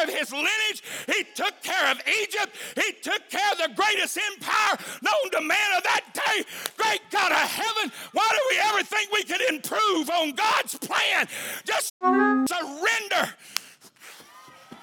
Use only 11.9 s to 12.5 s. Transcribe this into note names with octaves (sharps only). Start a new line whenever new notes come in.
C4 F#4
G4
G#4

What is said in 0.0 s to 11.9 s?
of his lineage. He took care of Egypt. He took care of the greatest empire known to man of that day. Great God of heaven, why do we ever think we could improve on God's plan? Just